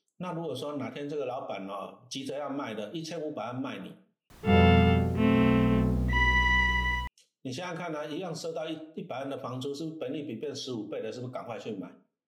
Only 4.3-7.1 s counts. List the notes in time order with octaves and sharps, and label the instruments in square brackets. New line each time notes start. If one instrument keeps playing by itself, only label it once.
[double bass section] F2 B2 G3 [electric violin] A4 F5
[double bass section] B1 [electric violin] A3 C4
[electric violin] B5 B6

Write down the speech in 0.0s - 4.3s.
那如果说哪天这个老板哦急着要卖的，一千五百万卖你。